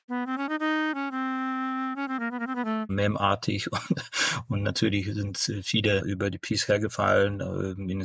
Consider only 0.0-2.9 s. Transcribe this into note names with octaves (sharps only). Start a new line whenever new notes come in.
B3
C4
C#4
D#4
D#4
C#4
C4
C#4
C4
A#3
B3
A#3
C4
B3
A3